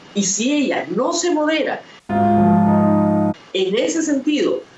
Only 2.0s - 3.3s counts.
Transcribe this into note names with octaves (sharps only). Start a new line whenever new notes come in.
G#2 F4
F3
D#4